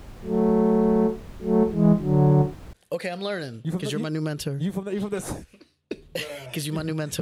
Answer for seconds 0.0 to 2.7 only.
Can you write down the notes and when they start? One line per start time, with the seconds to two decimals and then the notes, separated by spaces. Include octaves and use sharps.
0.24 F#3 A3
1.42 F#3 A3
1.71 E3 G#3
2.00 D3 F#3